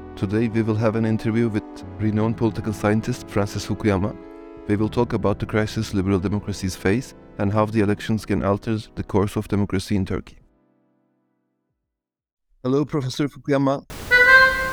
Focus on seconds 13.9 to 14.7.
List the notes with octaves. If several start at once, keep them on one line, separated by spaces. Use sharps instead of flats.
B4
C5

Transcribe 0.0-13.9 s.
Today we will have an interview with renowned political scientist Francis Fukuyama. We will talk about the crisis liberal democracies face and how the elections can alter the course of democracy in Turkey. Hello, Professor Fukuyama.